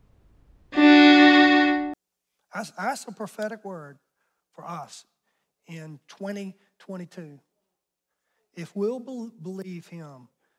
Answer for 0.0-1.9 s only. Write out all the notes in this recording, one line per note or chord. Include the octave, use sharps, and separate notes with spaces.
D4 F#4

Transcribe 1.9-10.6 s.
That's, that's a prophetic word for us in 2022. If we'll be- believe him,